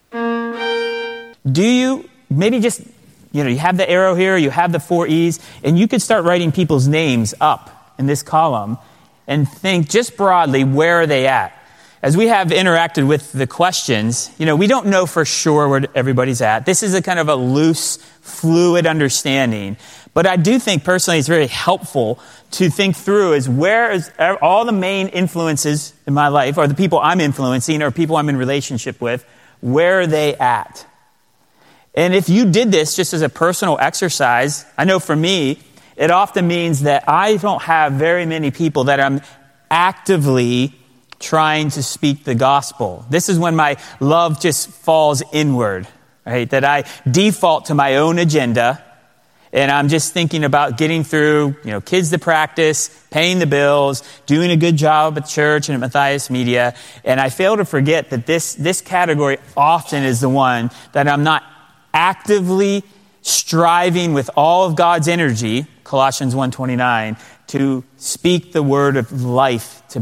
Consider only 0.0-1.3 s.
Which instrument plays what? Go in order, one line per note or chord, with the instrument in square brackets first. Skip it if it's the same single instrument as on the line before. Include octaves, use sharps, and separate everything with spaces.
[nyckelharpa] A#3
A#4 G5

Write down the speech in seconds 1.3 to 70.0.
Do you maybe just, you know, you have the arrow here, you have the four E's, and you could start writing people's names up in this column and think just broadly where are they at? As we have interacted with the questions, you know, we don't know for sure where everybody's at. This is a kind of a loose, fluid understanding. But I do think personally it's very helpful to think through is where is all the main influences in my life, or the people I'm influencing, or people I'm in relationship with, where are they at? And if you did this just as a personal exercise, I know for me, it often means that I don't have very many people that I'm actively trying to speak the gospel. This is when my love just falls inward, right? That I default to my own agenda and I'm just thinking about getting through, you know, kids to practice, paying the bills, doing a good job at church and at Matthias Media. And I fail to forget that this, this category often is the one that I'm not actively striving with all of God's energy, Colossians 1.29, to speak the word of life to